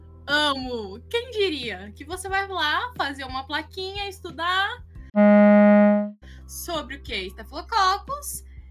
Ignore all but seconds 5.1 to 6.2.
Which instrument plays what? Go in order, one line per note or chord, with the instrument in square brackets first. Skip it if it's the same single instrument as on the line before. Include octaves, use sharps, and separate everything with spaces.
[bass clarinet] G#3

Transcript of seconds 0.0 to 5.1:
Amo! Quem diria que você vai lá fazer uma plaquinha, estudar